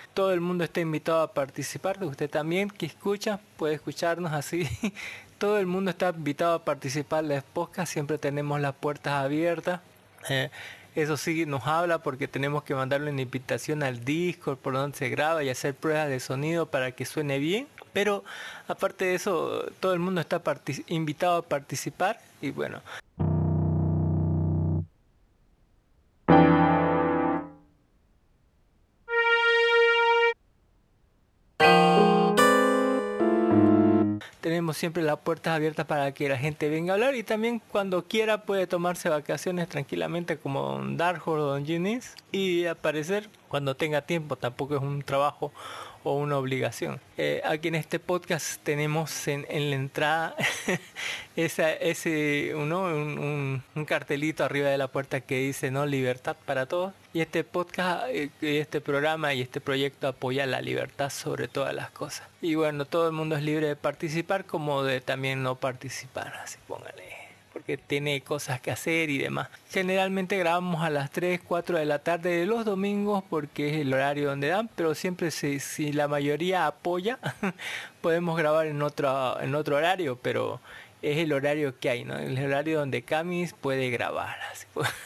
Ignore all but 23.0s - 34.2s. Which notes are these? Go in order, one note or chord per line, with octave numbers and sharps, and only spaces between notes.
F#2 D#3
F2 E3 D4 G5
A#4
D#3 F3 G6 B6 D#7
G#3
C4 B4 D5
A3 E4 F4
G#2